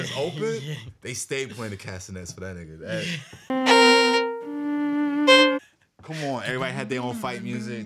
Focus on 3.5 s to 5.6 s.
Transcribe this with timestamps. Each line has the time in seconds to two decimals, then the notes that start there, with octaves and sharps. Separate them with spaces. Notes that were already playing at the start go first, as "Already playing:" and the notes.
Already playing: C4
3.66 A#4
4.46 D4
5.27 C5